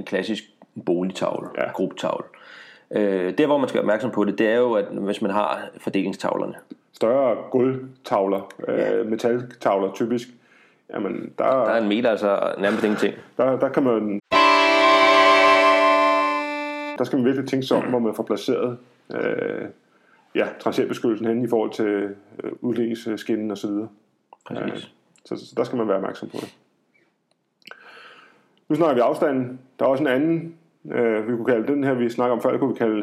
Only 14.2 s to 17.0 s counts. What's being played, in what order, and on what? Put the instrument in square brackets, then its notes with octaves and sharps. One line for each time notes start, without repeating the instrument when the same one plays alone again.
[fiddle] D4 [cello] G4 C#5 [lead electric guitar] E5 B5 [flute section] C6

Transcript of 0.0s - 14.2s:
klassisk boligtavle, ja. gruppetavle. Øh, der hvor man skal være opmærksom på det, det er jo, at hvis man har fordelingstavlerne. Større gulvtavler, øh, ja. metaltavler typisk, jamen der, der er en meter, altså nærmest ingenting. Der, der, kan man,